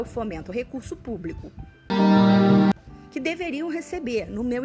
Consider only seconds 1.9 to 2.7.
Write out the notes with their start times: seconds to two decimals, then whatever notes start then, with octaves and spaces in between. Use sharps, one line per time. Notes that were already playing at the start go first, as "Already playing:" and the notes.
Already playing: G3 A#3
1.99 D#4
2.15 A#2
2.31 G4
2.49 D#3